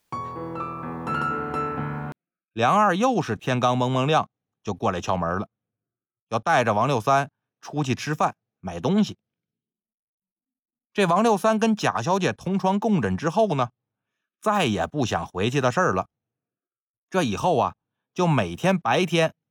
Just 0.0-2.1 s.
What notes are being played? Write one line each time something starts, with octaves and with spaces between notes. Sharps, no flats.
E1 C#6
E3
E6
E3 D6
E2
D2 E6
F6
E6
D3
D3 E6
D2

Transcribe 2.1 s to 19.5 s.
梁二又是天刚蒙蒙亮就过来敲门了，要带着王六三出去吃饭买东西。这王六三跟贾小姐同床共枕之后呢，再也不想回去的事儿了。这以后啊，就每天白天